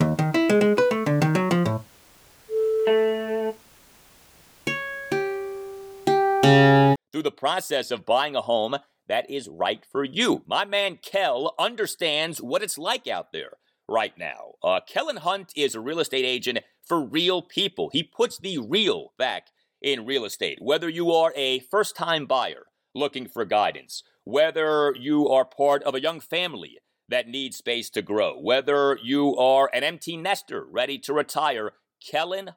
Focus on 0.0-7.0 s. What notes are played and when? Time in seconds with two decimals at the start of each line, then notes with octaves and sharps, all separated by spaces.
0.01 D#2
0.19 D#3
0.34 E4
0.49 G#3
0.61 G#3
0.78 B4
0.91 A3
1.06 D3
1.22 D#3
1.35 F#3
1.51 F3
1.65 A2
2.50 A4
2.87 A3
4.67 C#5
5.12 G4
6.07 G4
6.43 C#3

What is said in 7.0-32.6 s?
through the process of buying a home that is right for you. My man Kel understands what it's like out there right now. Uh, Kellen Hunt is a real estate agent for real people. He puts the real back in real estate. Whether you are a first time buyer looking for guidance, whether you are part of a young family that needs space to grow, whether you are an empty nester ready to retire, Kellen